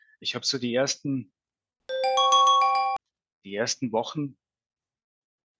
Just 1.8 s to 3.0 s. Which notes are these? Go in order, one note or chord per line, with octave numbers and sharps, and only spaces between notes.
C5
G5
C#6
C#6
C#6
G5
G5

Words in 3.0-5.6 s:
die ersten Wochen